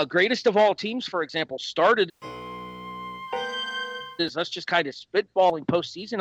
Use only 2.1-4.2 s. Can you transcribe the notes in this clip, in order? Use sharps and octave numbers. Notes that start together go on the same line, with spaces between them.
B1 F#3 G#4 C6
G#3 A#3 B3 B4 G5 A#5 G6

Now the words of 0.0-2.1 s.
greatest of all teams, for example, started